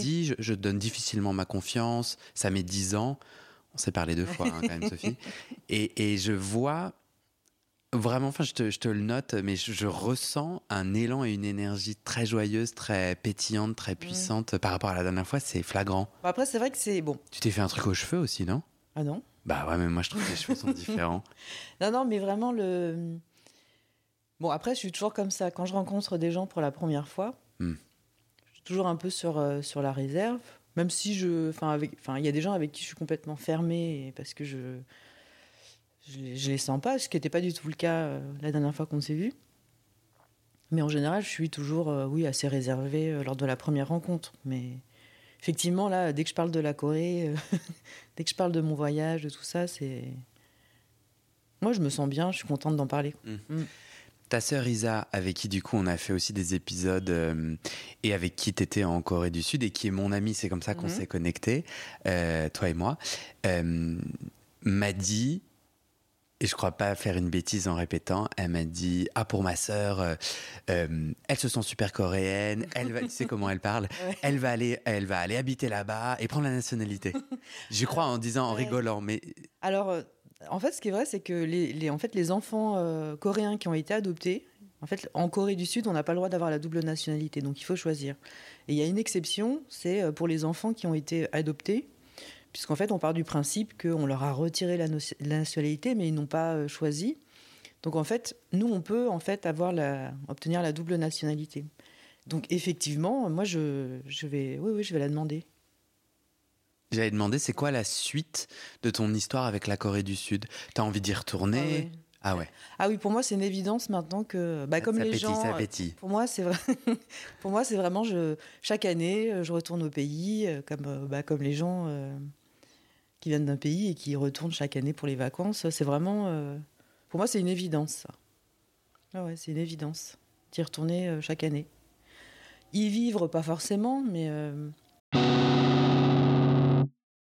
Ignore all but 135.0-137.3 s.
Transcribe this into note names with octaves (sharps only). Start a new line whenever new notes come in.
C#3 B3 F#4